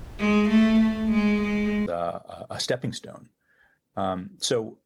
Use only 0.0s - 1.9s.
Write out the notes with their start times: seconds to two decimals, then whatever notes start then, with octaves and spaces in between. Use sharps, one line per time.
0.19 G#3
0.49 A3
0.80 A3
1.11 G#3
1.42 G#3